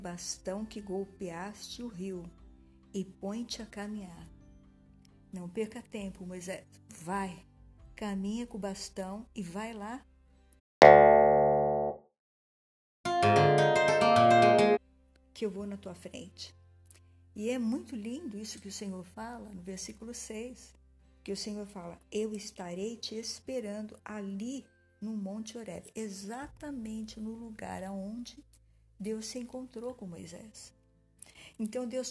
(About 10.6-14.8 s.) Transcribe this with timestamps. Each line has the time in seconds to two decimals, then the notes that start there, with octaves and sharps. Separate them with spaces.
10.82 D2
13.05 F4
13.22 G#2
13.36 D3
13.58 D#4
13.75 C5
13.88 A4
14.01 A#3
14.16 A#2
14.30 C5
14.42 G#3
14.58 G#3